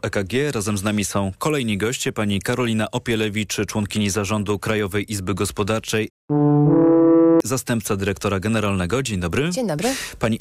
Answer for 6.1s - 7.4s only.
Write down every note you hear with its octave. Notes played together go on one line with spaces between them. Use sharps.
D3
E3